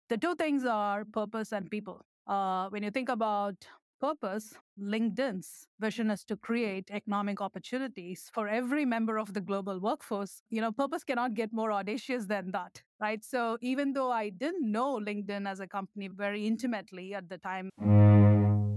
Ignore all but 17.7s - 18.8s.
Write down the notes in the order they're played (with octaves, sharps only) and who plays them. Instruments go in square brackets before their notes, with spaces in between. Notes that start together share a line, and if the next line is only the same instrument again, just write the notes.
[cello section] G#2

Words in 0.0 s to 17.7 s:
The two things are purpose and people. Uh, when you think about purpose, LinkedIn's vision is to create economic opportunities for every member of the global workforce. You know, purpose cannot get more audacious than that, right? So even though I didn't know LinkedIn as a company very intimately at the time